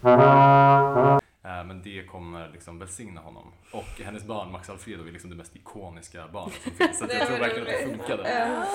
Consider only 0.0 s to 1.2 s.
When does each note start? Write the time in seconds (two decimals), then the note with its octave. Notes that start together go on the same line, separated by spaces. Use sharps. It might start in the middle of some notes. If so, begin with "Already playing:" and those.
0.05 B2
0.16 C#3
0.95 B2
1.03 C#3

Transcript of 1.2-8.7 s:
Eh, Men det kommer liksom välsigna honom. Och hennes barn, Max Alfredo, är liksom det mest ikoniska barnet som finns. Så jag tror verkligen att det funkade.